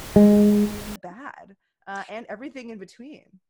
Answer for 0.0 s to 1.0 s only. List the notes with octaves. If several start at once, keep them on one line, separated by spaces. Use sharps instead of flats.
G#3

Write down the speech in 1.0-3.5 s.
mm. bad, uh, and everything in between.